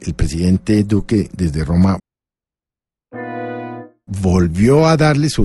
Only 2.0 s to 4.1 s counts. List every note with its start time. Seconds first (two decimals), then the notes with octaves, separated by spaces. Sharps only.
3.13 A#2 B3 D#4 F4 B4